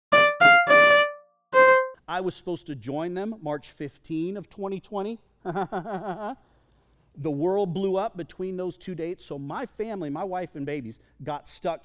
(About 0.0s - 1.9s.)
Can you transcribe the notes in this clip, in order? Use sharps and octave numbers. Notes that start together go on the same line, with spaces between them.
D5
F5
D5
C5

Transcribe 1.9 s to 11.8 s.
I was supposed to join them March 15 of 2020. the world blew up between those two dates, so my family, my wife and babies, got stuck